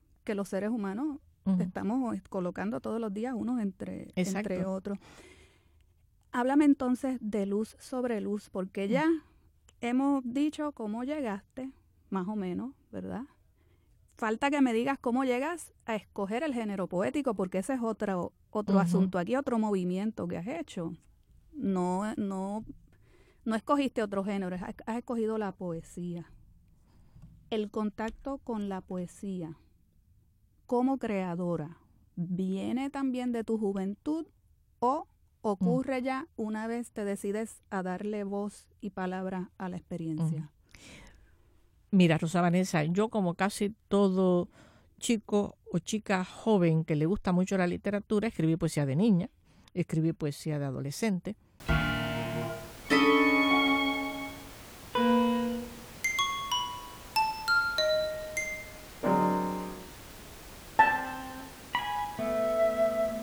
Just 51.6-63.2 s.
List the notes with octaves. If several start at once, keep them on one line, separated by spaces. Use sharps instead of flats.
A#2 D#3 D4 A#4 E5
C#3 C#4 D4 A4 D#5 B5 C#6
F#5
A#3 B4
C7
C#6
B5
A5
F6
D#5
C7
F#3 G#3 C4 D4 A#4
C4 A5
G#5 B5
A3 B3 E5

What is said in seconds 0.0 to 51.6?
que los seres humanos estamos colocando todos los días unos entre, entre otros. Háblame entonces de luz sobre luz, porque ya hemos dicho cómo llegaste, más o menos, ¿verdad? falta que me digas cómo llegas a escoger el género poético, porque ese es otro, otro asunto aquí, otro movimiento que has hecho. No, no, no escogiste otro género, has escogido la poesía. El contacto con la poesía como creadora, ¿viene también de tu juventud o ocurre ya una vez te decides a darle voz y palabra a la experiencia? Mira, Rosa Vanessa, yo como casi todo chico o chica joven que le gusta mucho la literatura, escribí poesía de niña, escribí poesía de adolescente.